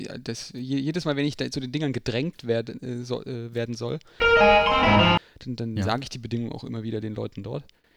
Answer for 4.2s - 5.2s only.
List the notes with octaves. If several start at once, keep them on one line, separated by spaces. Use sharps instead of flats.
A#4
D#5 G#5
C4 C6
G#2 E4
F3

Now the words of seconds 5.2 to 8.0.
dann, dann ja. sage ich die Bedingung auch immer wieder den Leuten dort.